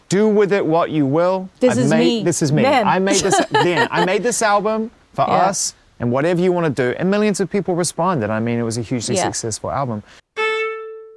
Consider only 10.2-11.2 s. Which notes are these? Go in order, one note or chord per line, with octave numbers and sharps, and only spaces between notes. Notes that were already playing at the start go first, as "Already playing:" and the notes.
A4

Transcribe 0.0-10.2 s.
do with it what you will. This I've is made, me. This is me. I made this then. I made this album for Yeah. us and whatever you want to do. And millions of people responded. I mean, it was a hugely Yeah. successful album.